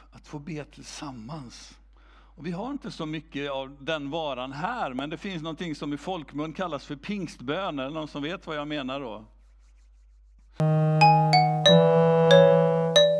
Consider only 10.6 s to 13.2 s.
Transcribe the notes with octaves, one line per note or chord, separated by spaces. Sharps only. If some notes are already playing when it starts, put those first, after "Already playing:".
Already playing: D#3
G#5
F#5
E3 D5
C#5
D5